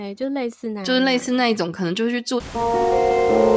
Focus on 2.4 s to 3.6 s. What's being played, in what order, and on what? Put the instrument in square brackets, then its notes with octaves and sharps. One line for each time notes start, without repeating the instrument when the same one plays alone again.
[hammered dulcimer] A#3
F#4
C5
C5
A2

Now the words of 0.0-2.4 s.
对，就类似那，就是类似那一种，可能就去住。